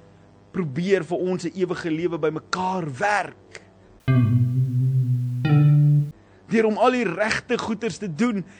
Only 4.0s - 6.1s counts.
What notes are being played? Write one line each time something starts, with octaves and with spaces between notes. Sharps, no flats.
C3
B2
G#2
B2
C3
B2
C3
B2
D#3
D3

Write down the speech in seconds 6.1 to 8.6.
deur om al die regte goeders te doen